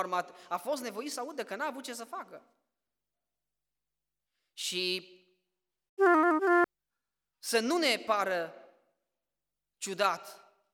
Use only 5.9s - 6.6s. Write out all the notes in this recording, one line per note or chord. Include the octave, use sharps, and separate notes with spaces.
G4
F4
D#4
F4
D#4
G4
F4